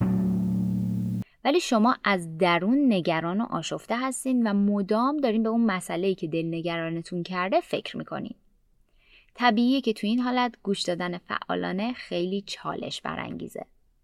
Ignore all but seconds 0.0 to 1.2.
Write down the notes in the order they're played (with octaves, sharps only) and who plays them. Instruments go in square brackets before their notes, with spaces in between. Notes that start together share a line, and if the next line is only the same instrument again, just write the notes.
[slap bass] A#2 F#3 A3 D4